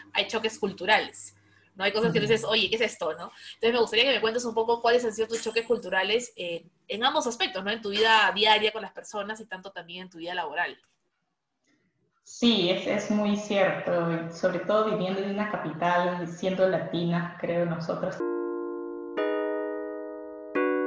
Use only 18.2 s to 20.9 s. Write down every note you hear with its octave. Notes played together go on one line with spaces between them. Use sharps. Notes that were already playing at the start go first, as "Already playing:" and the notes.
Already playing: D4 F4 A#4
D#4 G#4 B4 D#5
D4 F#4 B4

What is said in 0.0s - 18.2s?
hay choques culturales. ¿No? Hay cosas que dices, oye, ¿qué es esto, no? Entonces me gustaría que me cuentes un poco cuáles han sido tus choques culturales eh, en ambos aspectos, ¿no? En tu vida diaria con las personas y tanto también en tu vida laboral. Sí, es, es muy cierto, sobre todo viviendo en una capital, siendo latina, creo nosotros